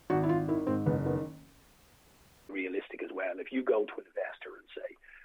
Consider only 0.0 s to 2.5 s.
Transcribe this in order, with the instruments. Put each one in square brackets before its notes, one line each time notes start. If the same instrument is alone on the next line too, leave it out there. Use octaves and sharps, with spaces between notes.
[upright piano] G#1 [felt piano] F#4
[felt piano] E4
[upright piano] G#1 [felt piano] F4
[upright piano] D#3 [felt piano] E4
[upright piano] G#2 [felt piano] C4
[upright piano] F#1 [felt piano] B3
[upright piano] D#3 [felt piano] B3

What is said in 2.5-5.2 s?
realistic as well. If you go to an investor and say,